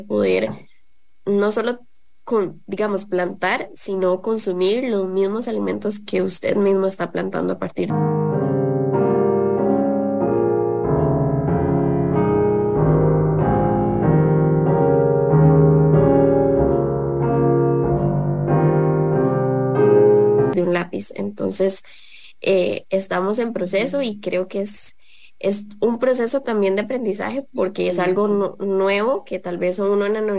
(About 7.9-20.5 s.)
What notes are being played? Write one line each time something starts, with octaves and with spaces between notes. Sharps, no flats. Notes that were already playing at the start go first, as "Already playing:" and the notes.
Already playing: G#2 D#3 A#3
C#3 G3 C4
G#2 G3 A#3 F4
G#2 G3 C#4 G4
A#2 F3 A#3 F4 G#4
F1 D#2 C#3
F1 F2 C#3 F3
A#2 G#3 D#4
G#1 G2 D#3 G3 C4
A#1 G#2 F3 C4
F2 D#3 G3 C4
C#3 G#3 C#4 G4 A#4
D#2 D#3 G#3 C#4 G4
A#1 A#2 G3 C#4 G#4
C#2 C#3 F3 A#3
C#3 F3 A#3 F4
G1 G2 F3
D#3 G3 C4 F4
C3 G3 C4
A#2 G#3 D#4 G#4 C5
C3